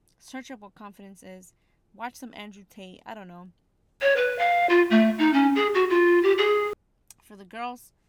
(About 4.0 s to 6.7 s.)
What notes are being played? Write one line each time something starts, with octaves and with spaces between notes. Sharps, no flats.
C#5
B4
F5
F4
A3
D#4
C#4
G#4
F#4
F4
G4
G#4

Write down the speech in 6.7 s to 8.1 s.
For the girls,